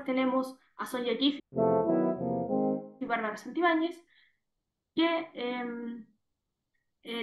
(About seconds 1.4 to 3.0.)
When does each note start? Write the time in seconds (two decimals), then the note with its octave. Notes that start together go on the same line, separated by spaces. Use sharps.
1.53 E2 C3 F3 A3
1.84 D#3 F#3 B3 E4
2.16 E2 C3 F3 A#3
2.48 D#3 G#3 C4